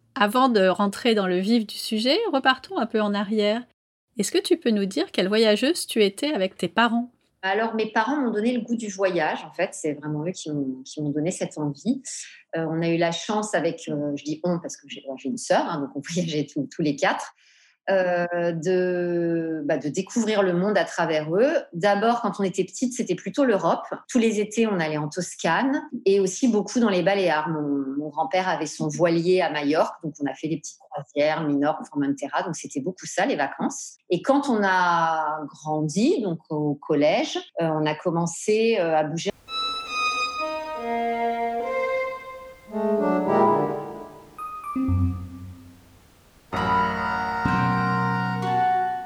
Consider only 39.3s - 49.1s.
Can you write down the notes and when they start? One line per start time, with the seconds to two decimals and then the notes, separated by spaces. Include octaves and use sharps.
39.50 E6
39.90 D#6
40.39 D#4
40.78 A#3
41.63 C5
42.70 G#3 A3
42.98 F#3 D4
43.26 A#2 D#3 G#3 D#4 E4 G4
43.49 D3
44.38 D#6
44.64 D6
44.76 C4
44.88 F#2
46.53 A1 F#2 A#4 F#5 A#5 B5 D#6
47.45 B2 F#3 C#4 C5 G5
48.42 F#4 A5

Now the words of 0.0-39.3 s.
Avant de rentrer dans le vif du sujet, repartons un peu en arrière. Est-ce que tu peux nous dire quelle voyageuse tu étais avec tes parents? Alors, mes parents m'ont donné le goût du voyage, en fait. C'est vraiment eux qui m'ont donné cette envie. Euh, on a eu la chance avec, euh, je dis on parce que j'ai une sœur, hein, donc on voyageait tous les quatre. Euh, de, bah, de découvrir le monde à travers eux. D'abord, quand on était petite, c'était plutôt l'Europe. Tous les étés, on allait en Toscane et aussi beaucoup dans les Baléares. Mon, grand-père avait son voilier à Majorque, donc on a fait des petites croisières, Minorque, Formentera, donc c'était beaucoup ça, les vacances. Et quand on a grandi, donc au collège, euh, on a commencé euh, à bouger